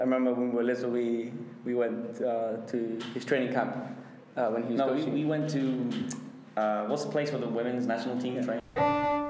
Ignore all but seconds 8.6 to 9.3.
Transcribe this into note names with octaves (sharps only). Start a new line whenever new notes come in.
D4